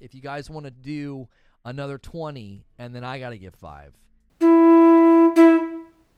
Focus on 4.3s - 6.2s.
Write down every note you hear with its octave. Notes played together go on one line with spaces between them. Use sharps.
E4
E4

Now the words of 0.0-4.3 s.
If you guys want to do another twenty, and then I got to give five,